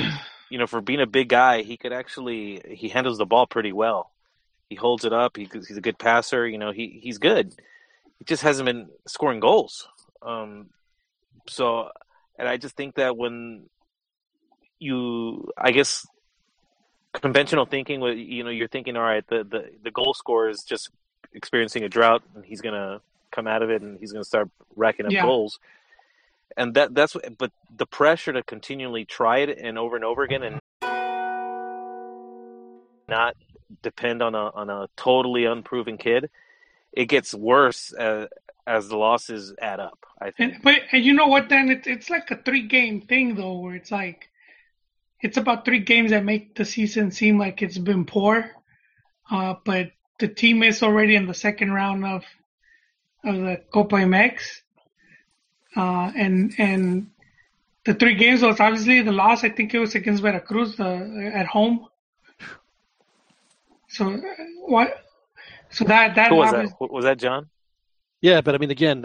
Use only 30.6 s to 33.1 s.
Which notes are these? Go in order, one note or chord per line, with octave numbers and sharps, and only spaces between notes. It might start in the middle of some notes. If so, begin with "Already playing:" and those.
A#3 D#4 F#4 B4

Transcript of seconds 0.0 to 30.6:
you know, for being a big guy, he could actually he handles the ball pretty well. He holds it up. He, he's a good passer. You know, he he's good. He just hasn't been scoring goals. Um, so, and I just think that when you, I guess, conventional thinking, you know, you're thinking, all right, the the the goal scorer is just experiencing a drought, and he's gonna come out of it, and he's gonna start racking up Yeah. goals. And that that's what, but the pressure to continually try it and over and over again, and